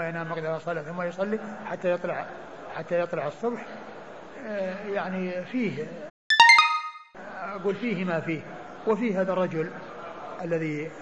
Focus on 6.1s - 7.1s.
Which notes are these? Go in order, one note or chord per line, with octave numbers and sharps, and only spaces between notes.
A6
A#5
C7
D#6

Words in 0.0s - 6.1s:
ينام مقدار ما صلى ثم يصلي حتى يطلع حتى يطلع الصبح آه يعني فيه